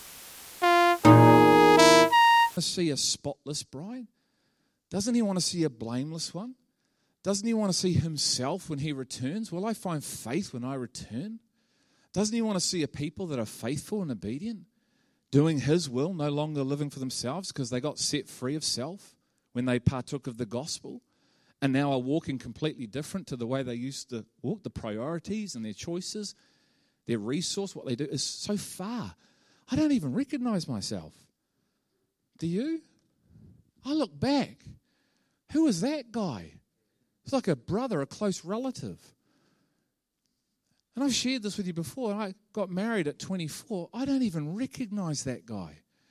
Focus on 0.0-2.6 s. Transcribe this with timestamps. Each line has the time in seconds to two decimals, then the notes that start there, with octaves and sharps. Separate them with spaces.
0.62 F4
1.05 E2 A#2 D#4 G#4
1.78 E4
2.12 A#5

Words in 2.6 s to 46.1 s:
to see a spotless bride? Doesn't he want to see a blameless one? Doesn't he want to see himself when he returns? Will I find faith when I return? Doesn't he want to see a people that are faithful and obedient, doing his will, no longer living for themselves because they got set free of self when they partook of the gospel and now are walking completely different to the way they used to walk? The priorities and their choices, their resource, what they do is so far. I don't even recognize myself. Do you? I look back. Who is that guy? It's like a brother, a close relative. And I've shared this with you before. I got married at 24. I don't even recognize that guy